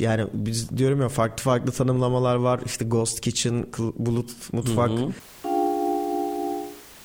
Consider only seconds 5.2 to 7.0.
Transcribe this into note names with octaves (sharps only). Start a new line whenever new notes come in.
C#4 D4 F4 G#4 F5 G5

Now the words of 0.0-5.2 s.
Yani biz diyorum ya farklı farklı tanımlamalar var. İşte Ghost Kitchen, Bulut Mutfak,